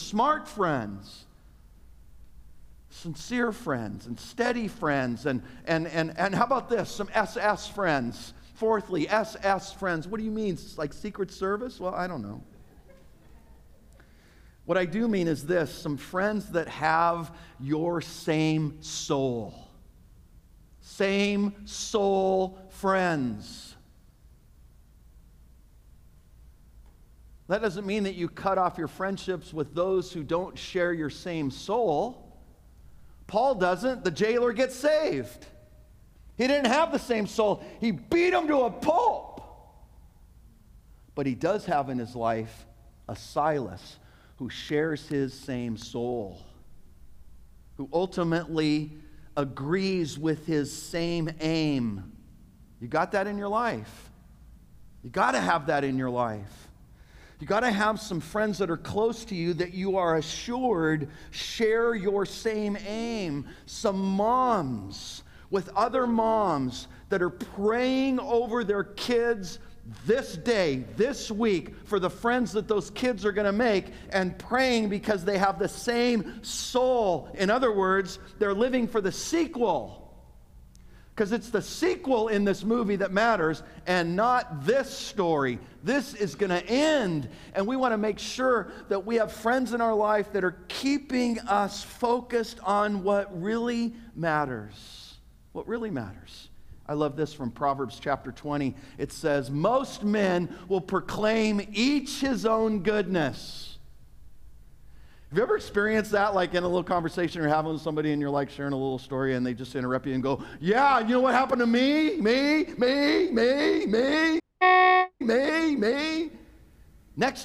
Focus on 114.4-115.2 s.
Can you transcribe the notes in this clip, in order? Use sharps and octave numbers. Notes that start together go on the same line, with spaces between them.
F#4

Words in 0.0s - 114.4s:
smart friends, sincere friends and steady friends, and, and, and, and how about this? Some SS friends Fourthly, SS friends. What do you mean? It's like Secret Service? Well, I don't know. What I do mean is this some friends that have your same soul. Same soul friends. That doesn't mean that you cut off your friendships with those who don't share your same soul. Paul doesn't. The jailer gets saved. He didn't have the same soul. He beat him to a pulp. But he does have in his life a Silas who shares his same soul, who ultimately agrees with his same aim. You got that in your life. You got to have that in your life. You got to have some friends that are close to you that you are assured share your same aim. Some moms with other moms that are praying over their kids this day, this week, for the friends that those kids are going to make, and praying because they have the same soul. In other words, they're living for the sequel. Because it's the sequel in this movie that matters and not this story. This is going to end. And we want to make sure that we have friends in our life that are keeping us focused on what really matters what really matters. I love this from Proverbs chapter 20. It says, Most men will proclaim each his own goodness. Have you ever experienced that, like in a little conversation you're having with somebody and you're like sharing a little story and they just interrupt you and go, Yeah, you know what happened to me? Me, me, me, me,